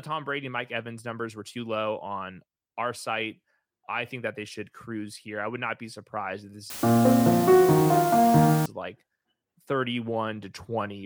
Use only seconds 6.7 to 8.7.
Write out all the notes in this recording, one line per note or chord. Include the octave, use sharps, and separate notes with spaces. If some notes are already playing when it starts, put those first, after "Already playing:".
A#2
C4
F3
F#4
D#3
F4
A#3
D#3